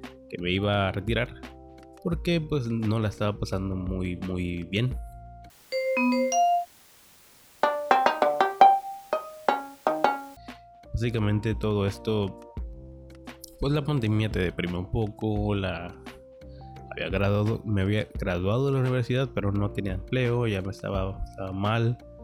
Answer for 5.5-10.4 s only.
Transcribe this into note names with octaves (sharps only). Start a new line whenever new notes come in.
C5
B3
C5
F5
D4
C4
D#4
D3
G4
G5
D#5
C#4
D#3
C#4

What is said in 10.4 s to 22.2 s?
Básicamente todo esto, pues la pandemia te deprime un poco, la había graduado, me había graduado de la universidad, pero no tenía empleo, ya me estaba, estaba mal,